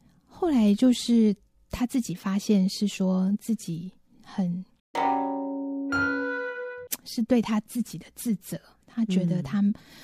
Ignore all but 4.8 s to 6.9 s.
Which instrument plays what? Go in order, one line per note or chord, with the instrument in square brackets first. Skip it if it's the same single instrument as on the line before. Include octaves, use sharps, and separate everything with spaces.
[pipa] F#3 G3 [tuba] C#4
[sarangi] B4 [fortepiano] F6